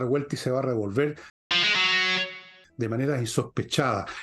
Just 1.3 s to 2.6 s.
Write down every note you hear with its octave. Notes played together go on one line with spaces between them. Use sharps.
F3
G#3
F#3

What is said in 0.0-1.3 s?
vuelta y se va a revolver